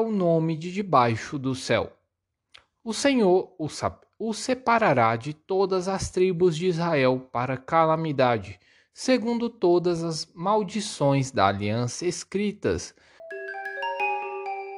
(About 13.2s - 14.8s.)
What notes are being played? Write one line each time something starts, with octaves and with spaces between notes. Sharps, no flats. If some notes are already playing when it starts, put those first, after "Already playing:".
Already playing: E5
G4 G#6
G6
G5
G#6
C#5
A#5
G4 G#5
G4
G5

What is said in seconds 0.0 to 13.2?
o nome de debaixo do céu. O Senhor o, o separará de todas as tribos de Israel para calamidade, segundo todas as maldições da aliança escritas